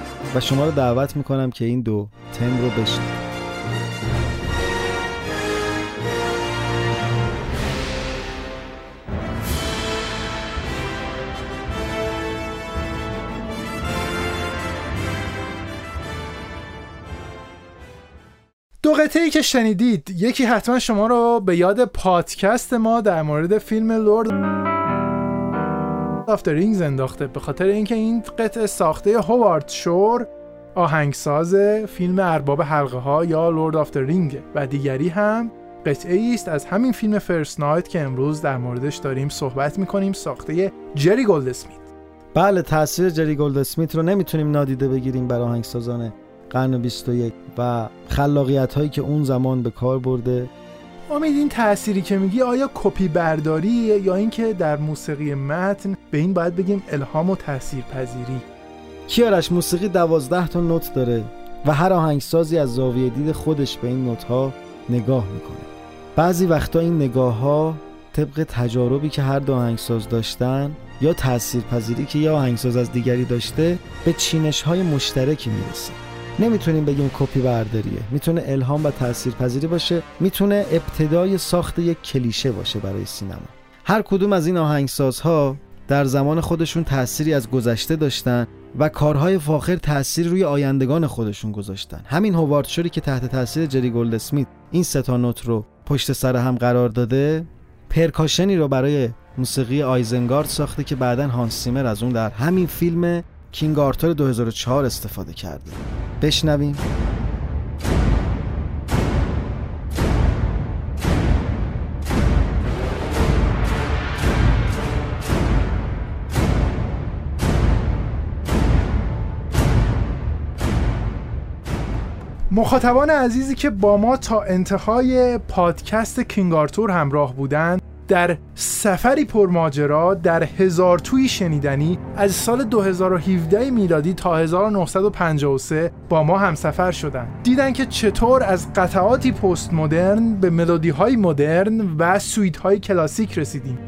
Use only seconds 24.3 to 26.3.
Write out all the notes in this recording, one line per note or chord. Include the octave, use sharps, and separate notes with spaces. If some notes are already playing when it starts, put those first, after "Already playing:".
Already playing: G2 G3 C#4
D#4
E4
E2 B2 G3
E2 D#3 G3 B3